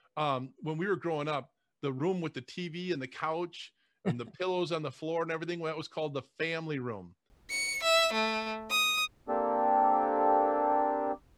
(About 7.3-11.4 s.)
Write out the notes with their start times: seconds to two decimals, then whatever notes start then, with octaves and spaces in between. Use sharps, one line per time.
7.51 C#7
7.83 E5
8.13 A3
8.70 D#6
9.28 A#3 C4 D4 G4 A4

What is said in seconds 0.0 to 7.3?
Um, when we were growing up, the room with the TV and the couch and the pillows on the floor and everything that was called the family room.